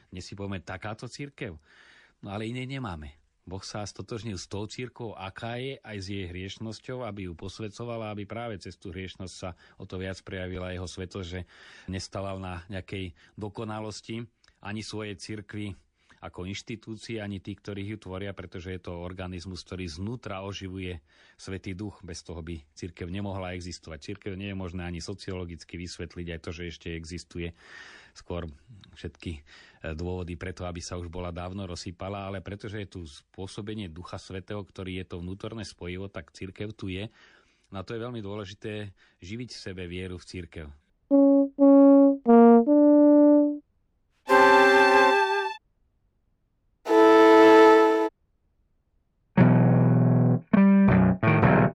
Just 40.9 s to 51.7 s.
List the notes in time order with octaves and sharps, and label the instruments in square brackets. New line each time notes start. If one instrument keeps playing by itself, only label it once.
[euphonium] C#4
C#4
A#3
D4
[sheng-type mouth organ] C4 C#4 C5 [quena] G4 [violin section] A5
[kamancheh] E4 A4
[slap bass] B2 E3 F#3
G3 A3
B1 F#2
A2 D#3
D#1 B1 C#3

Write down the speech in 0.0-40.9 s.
Dnes si povieme takáto církev. No ale iné nemáme. Boh sa stotožnil s tou církou, aká je, aj s jej hriešnosťou, aby ju posvedcovala, aby práve cez tú hriešnosť sa o to viac prejavila jeho sveto, že nestával na nejakej dokonalosti ani svojej cirkvi ako inštitúcie, ani tí, ktorí ju tvoria, pretože je to organizmus, ktorý znútra oživuje Svetý duch. Bez toho by církev nemohla existovať. Církev nie je možné ani sociologicky vysvetliť aj to, že ešte existuje. Skôr všetky e, dôvody preto, aby sa už bola dávno rozsypala, ale pretože je tu spôsobenie Ducha Svetého, ktorý je to vnútorné spojivo, tak církev tu je. Na to je veľmi dôležité živiť v sebe vieru v církev.